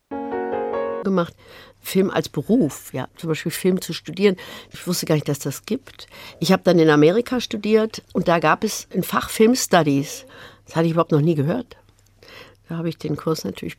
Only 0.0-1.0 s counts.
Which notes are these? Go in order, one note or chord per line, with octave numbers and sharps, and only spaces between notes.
A#3 C#4
A#3 F#4 A#4
A#3 G#4 C5
A#3 A#4 C#5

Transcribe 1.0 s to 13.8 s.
gemacht, Film als Beruf, ja, zum Beispiel Film zu studieren. Ich wusste gar nicht, dass das gibt. Ich habe dann in Amerika studiert und da gab es ein Fach Film Studies. Das hatte ich überhaupt noch nie gehört. Da habe ich den Kurs natürlich